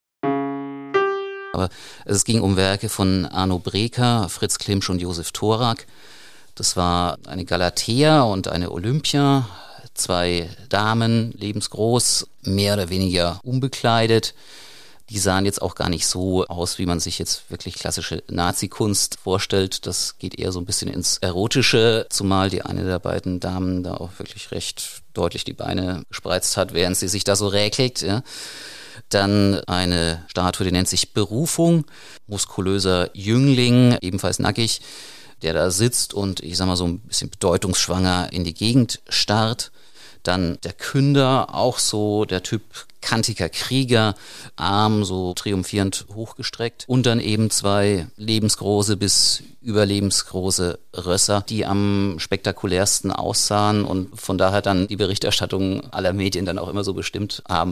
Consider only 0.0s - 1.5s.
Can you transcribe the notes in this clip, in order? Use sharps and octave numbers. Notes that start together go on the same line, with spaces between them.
C#3
G4